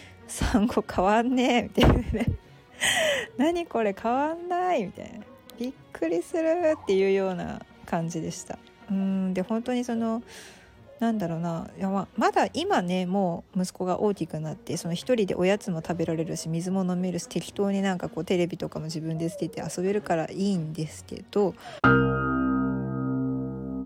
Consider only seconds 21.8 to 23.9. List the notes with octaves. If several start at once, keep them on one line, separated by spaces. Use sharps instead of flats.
C2 A#4 D#6 F6 G6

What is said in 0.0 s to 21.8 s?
産後変わんねえみたいな何これ変わんないみたいな。びっくりするっていうような感じでした。うんで本当にそのなんだろうな。いやままだ今ねもう息子が大きくなってその一人でおやつも食べられるし水も飲めるし適当になんかこうテレビとかも自分でつけて遊べるからいいんですけど